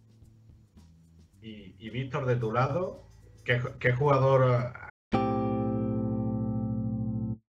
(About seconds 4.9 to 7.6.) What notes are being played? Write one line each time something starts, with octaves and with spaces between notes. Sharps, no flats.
B1 A2 C4 G4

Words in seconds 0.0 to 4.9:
Y, Víctor, de tu lado, ¿qué, jugador,